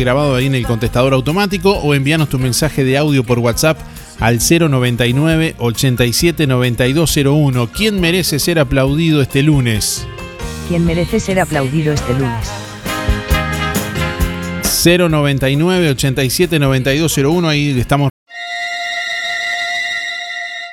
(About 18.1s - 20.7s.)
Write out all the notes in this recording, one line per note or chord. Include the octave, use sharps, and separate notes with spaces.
F5 A#6 B6